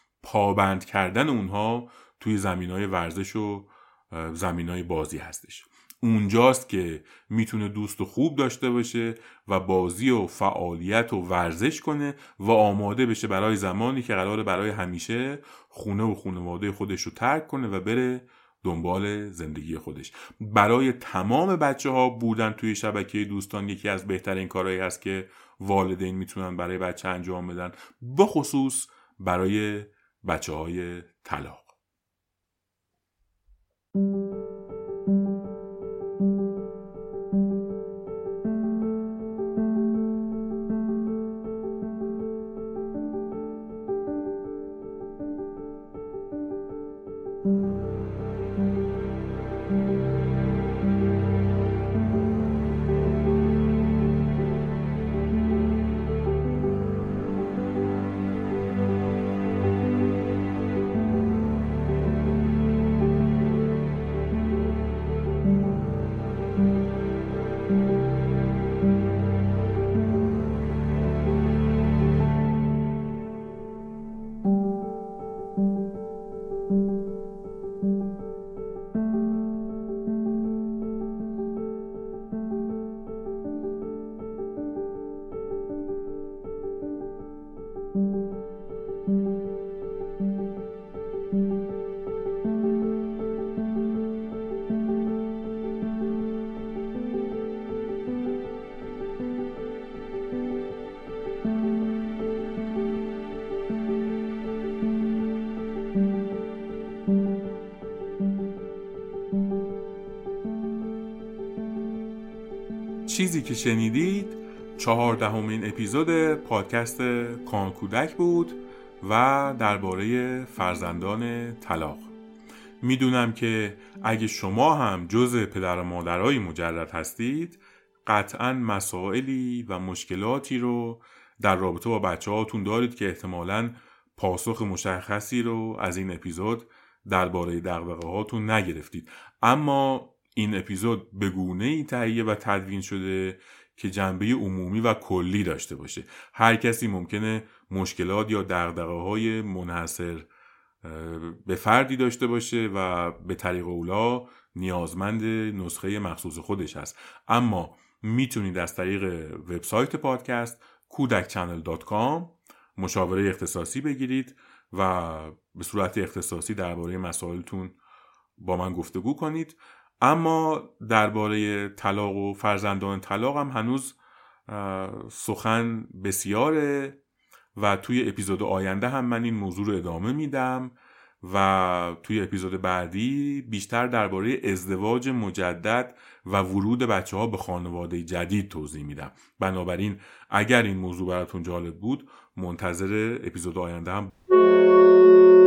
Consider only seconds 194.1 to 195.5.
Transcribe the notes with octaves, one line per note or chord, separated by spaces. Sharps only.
G#2 F#3 A3 F#4
G#2 F#3 A3